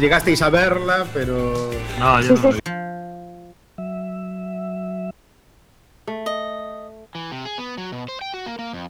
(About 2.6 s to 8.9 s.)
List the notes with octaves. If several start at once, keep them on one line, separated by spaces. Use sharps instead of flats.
F3
F#3 E5
A3
D#5
E3
C3
G#4
B3
F#3
B2
C5
G5
F#4
A#3
A#3
F2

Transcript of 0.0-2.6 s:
llegasteis a verla, pero. No, Sí, yo no sí, lo sí,